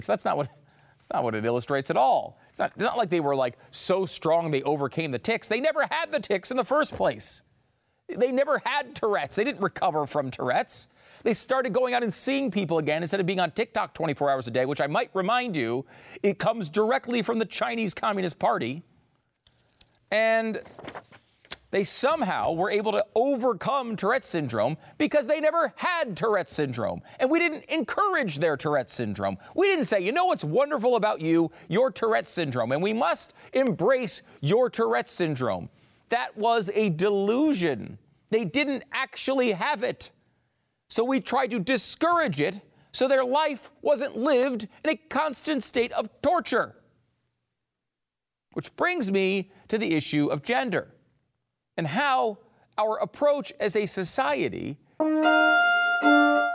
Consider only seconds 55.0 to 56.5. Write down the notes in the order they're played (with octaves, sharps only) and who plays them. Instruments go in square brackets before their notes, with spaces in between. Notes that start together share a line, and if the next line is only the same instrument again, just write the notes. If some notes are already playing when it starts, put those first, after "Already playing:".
Already playing: [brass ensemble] D#4
[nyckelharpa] F5
[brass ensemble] D4 [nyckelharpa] F5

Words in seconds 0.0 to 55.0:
That's not what. It's not what it illustrates at all. It's not, it's not like they were like so strong they overcame the tics. They never had the tics in the first place. They never had Tourette's. They didn't recover from Tourette's. They started going out and seeing people again instead of being on TikTok 24 hours a day, which I might remind you, it comes directly from the Chinese Communist Party. And they somehow were able to overcome Tourette's syndrome because they never had Tourette's syndrome. And we didn't encourage their Tourette's syndrome. We didn't say, you know what's wonderful about you? Your Tourette's syndrome. And we must embrace your Tourette's syndrome. That was a delusion. They didn't actually have it. So we tried to discourage it so their life wasn't lived in a constant state of torture. Which brings me to the issue of gender and how our approach as a society